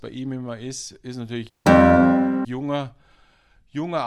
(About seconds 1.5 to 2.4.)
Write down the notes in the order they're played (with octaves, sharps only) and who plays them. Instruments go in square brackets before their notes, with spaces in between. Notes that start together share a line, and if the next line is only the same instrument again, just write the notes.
[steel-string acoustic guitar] F2 [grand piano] G3 C4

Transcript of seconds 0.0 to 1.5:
bei ihm immer ist, ist natürlich